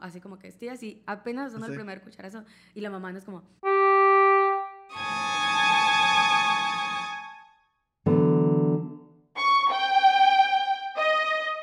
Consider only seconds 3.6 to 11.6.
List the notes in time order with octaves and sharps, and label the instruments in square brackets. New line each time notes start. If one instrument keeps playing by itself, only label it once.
[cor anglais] G4
[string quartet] G#5 A5 C#6 D#6
[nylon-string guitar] D3 E3 F#3 B3
[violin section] C#6
G5
D#5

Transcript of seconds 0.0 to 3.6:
así como que estoy así, apenas dando Sí. el primer cucharazo y la mamá no es como,